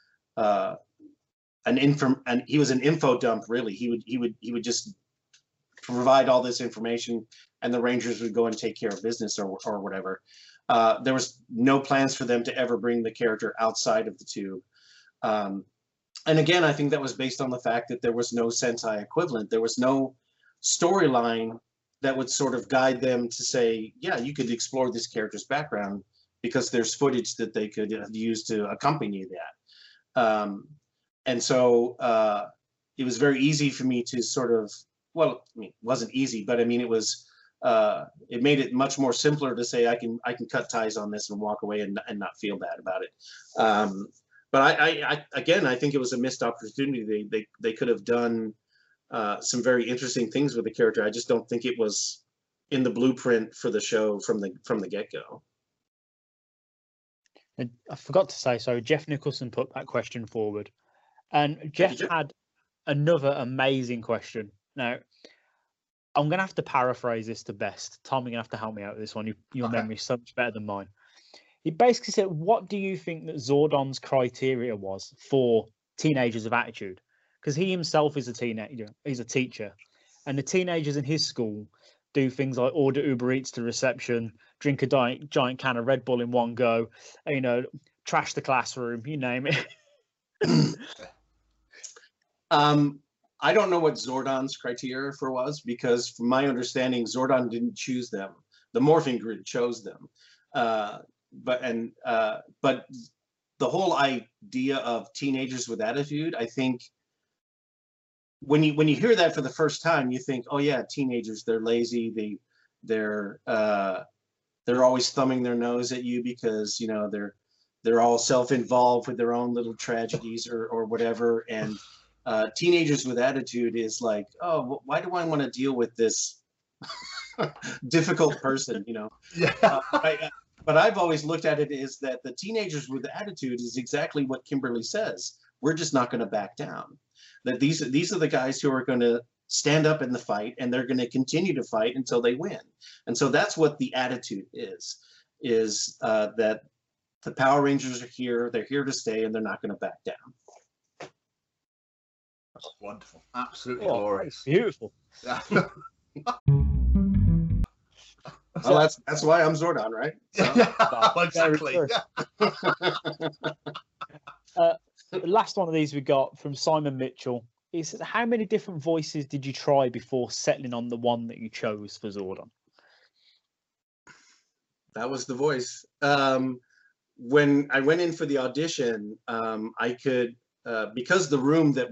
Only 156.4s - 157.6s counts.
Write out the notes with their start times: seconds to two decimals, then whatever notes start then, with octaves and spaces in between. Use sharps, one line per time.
156.48 C#3
156.59 C#2
156.74 B1
156.95 G3
157.14 F#1
157.28 E3
157.50 G1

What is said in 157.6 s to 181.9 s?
Well, that's that's why I'm Zordon, right? So, yeah. exactly. Very The last one of these we got from Simon Mitchell. He says, how many different voices did you try before settling on the one that you chose for Zordon? That was the voice. Um, when I went in for the audition, um, I could uh, because the room that